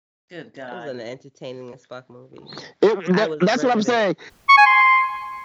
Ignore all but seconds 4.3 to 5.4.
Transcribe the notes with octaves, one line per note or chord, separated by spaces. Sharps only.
C#6
G#5
C6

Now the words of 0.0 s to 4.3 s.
Good God. It was an entertaining as fuck movie. It- I was that's what I'm saying.